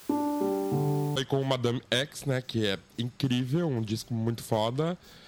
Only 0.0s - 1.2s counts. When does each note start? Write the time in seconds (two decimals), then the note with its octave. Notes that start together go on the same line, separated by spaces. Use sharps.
0.09 D4
0.41 G3
0.71 D3